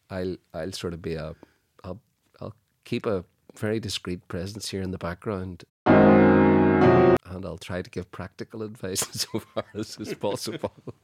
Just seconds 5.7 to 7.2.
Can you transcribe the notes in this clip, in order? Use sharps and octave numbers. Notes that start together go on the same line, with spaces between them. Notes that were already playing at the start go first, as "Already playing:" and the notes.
F#2 D#3 G#3 C4 F#4
F2 C3 F#3 F#4